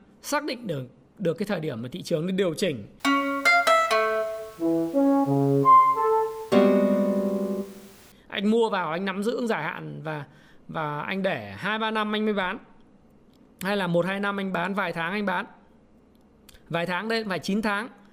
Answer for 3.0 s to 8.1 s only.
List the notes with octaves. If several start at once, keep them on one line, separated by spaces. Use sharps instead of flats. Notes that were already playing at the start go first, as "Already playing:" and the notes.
C#4
F5
E5
A3
E3
C#4
C#3
C6
A4
G3 G#3 B3 C4 F#4 G4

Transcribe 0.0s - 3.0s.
xác định được được cái thời điểm mà thị trường điều chỉnh.